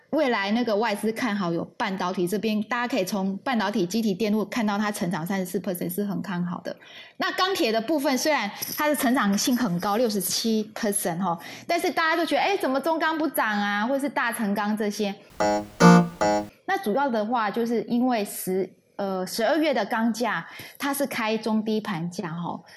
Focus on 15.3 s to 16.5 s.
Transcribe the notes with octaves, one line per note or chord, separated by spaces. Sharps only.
G#2
F3 A#3 D4
G#2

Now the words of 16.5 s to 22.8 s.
那主要的话就是因为十呃十二月的钢价它是开中低盘价哈。